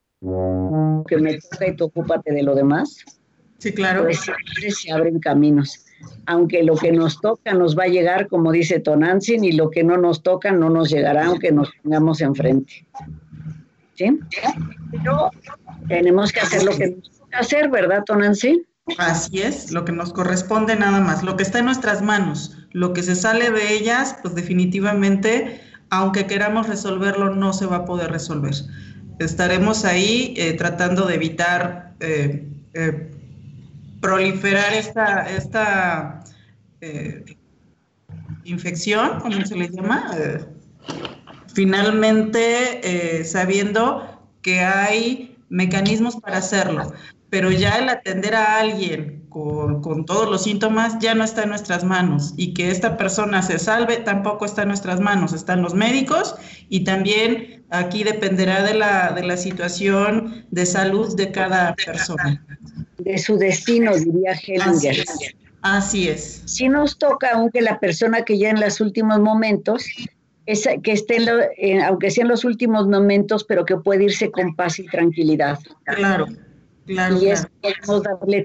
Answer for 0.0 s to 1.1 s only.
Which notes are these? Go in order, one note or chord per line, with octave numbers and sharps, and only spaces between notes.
F#2
D#3